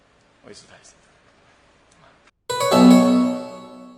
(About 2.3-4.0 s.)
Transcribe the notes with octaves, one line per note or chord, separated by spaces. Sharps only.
B4
C#5
B1 B2 E5
C#5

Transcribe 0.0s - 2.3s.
为是胎生。